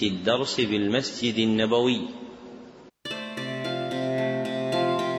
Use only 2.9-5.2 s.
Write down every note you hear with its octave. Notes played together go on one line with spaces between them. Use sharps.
D5
A3 C5
C3 D5
F3 F5
C3
A3
C3
F3 F5
C3 G5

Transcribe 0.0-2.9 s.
الدرس بالمسجد النبوي.